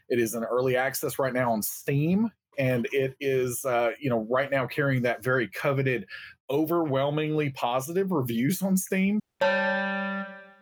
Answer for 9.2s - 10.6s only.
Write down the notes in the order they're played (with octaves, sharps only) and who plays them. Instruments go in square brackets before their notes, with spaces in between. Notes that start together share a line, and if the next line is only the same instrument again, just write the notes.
[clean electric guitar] G3 [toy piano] C#5 A5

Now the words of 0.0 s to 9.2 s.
It is in early access right now on Steam. And it is, uh, you know, right now carrying that very coveted, overwhelmingly positive reviews on Steam.